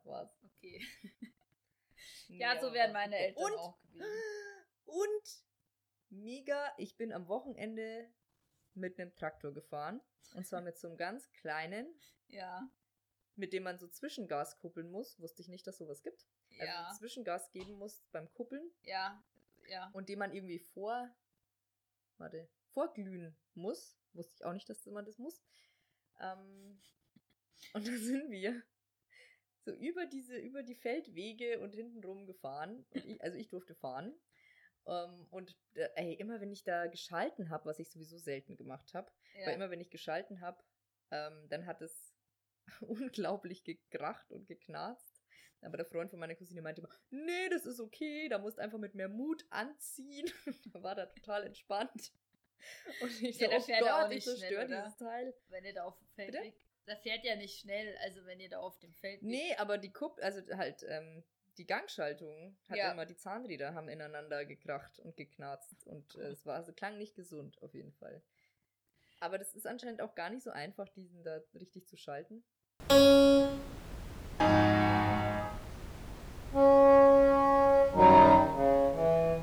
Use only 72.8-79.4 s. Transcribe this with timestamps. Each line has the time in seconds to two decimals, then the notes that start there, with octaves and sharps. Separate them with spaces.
72.90 C#4
74.40 F2 G#2 D#4 F#4 G#5
76.54 C#4
77.94 F#2 D#3 F#3 G3 D#4
78.53 C#3
78.93 E3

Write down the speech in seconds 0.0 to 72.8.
war es. Okay. ja, ja, so wären meine Eltern und, auch gewesen. Und mega, ich bin am Wochenende mit einem Traktor gefahren. Und zwar mit so einem ganz kleinen. Ja. Mit dem man so Zwischengas kuppeln muss. Wusste ich nicht, dass sowas gibt. Also ja. Also Zwischengas geben muss beim Kuppeln. Ja, ja. Und den man irgendwie vor. Warte. Vorglühen muss. Wusste ich auch nicht, dass man das muss. Ähm, und da sind wir so über diese, über die Feldwege und hintenrum gefahren. Ich, also ich durfte fahren. Um, ähm, und ey, immer wenn ich da geschalten habe, was ich sowieso selten gemacht habe, ja. weil immer wenn ich geschalten habe, ähm, dann hat es unglaublich gekracht und geknarzt. Aber der Freund von meiner Cousine meinte immer, nee, das ist okay, da musst einfach mit mehr Mut anziehen. da war da total entspannt. Und ich ja, so, oh Gott, ich zerstöre dieses Teil. Wenn ihr da auf dem Feldweg da fährt ja nicht schnell, also wenn ihr da auf dem Feld. Nee, aber die Kupp, also halt, ähm, die Gangschaltung hat ja. immer, die Zahnräder haben ineinander gekracht und geknarzt und äh, es war, also klang nicht gesund, auf jeden Fall. Aber das ist anscheinend auch gar nicht so einfach, diesen da richtig zu schalten.